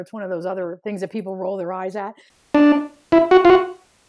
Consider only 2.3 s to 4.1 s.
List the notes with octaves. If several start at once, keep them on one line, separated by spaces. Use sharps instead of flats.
D4
E4
F#4
F4
F#4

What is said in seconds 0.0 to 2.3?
It's one of those other things that people roll their eyes at.